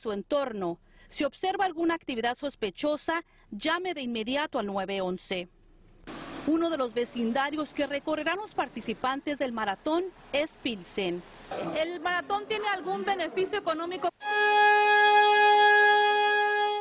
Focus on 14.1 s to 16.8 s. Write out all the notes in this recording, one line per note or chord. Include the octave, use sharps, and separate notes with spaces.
G#4 G#5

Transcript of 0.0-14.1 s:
su entorno. Si observa alguna actividad sospechosa, llame de inmediato al 911. Uno de los vecindarios que recorrerán los participantes del maratón es Pilsen. ¿El maratón tiene algún beneficio económico